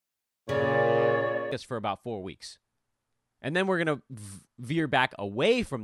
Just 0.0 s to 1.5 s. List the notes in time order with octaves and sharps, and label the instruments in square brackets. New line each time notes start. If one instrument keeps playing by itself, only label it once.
[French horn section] A#2 [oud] C#3 [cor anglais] C#5 [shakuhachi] D5